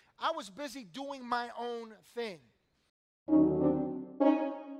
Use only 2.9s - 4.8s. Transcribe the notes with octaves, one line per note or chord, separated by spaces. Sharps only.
D#2 D3 F#3 C#4 D#4
C4 D4
C#4 D#4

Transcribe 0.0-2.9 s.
I was busy doing my own thing.